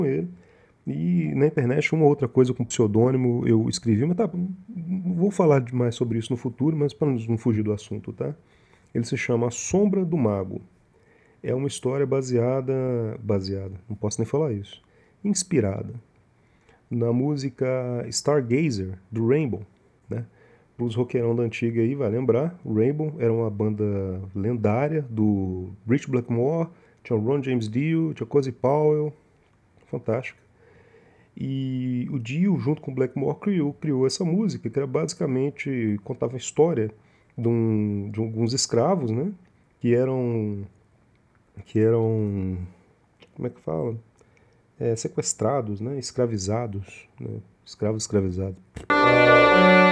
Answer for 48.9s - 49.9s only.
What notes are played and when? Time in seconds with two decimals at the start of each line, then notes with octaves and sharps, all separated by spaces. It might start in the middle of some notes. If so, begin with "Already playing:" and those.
Already playing: C2 D4
49.02 B2
49.26 C2
49.50 F#3